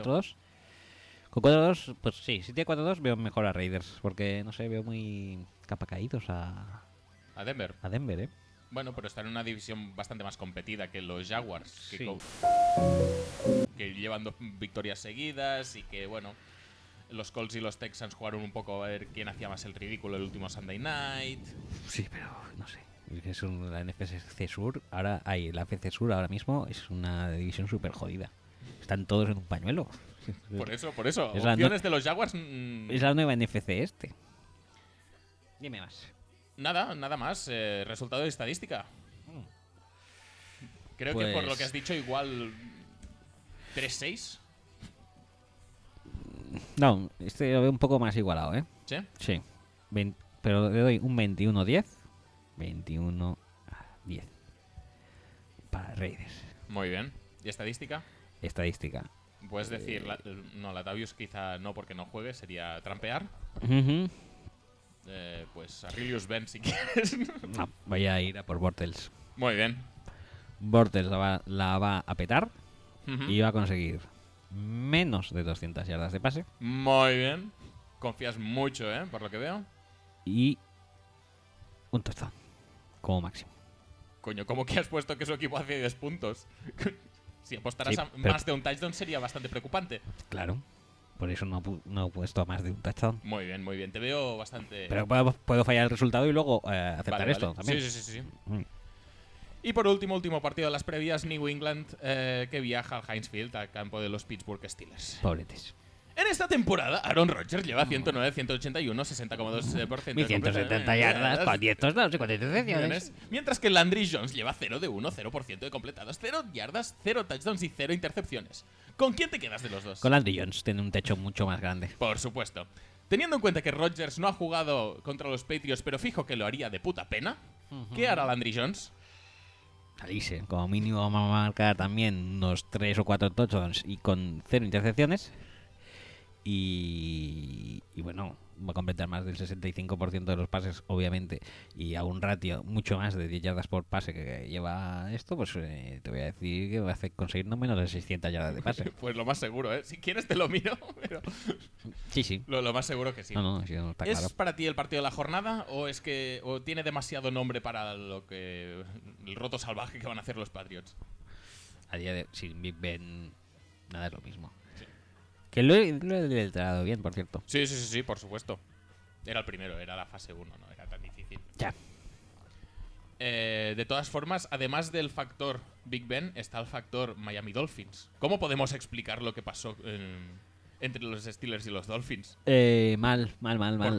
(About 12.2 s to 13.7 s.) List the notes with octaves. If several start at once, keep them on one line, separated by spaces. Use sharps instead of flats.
F5
F1 F2 C#3 C#5
B4
C#5
B2 G#3 C4 C5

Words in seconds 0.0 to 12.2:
¿4-2? Con 4-2, pues sí, si tiene 4-2 veo mejor a Raiders, porque no sé, veo muy capa caídos a, A Denver. a Denver, ¿eh? Bueno, pero está en una división bastante más competida que los Jaguars, que, Sí.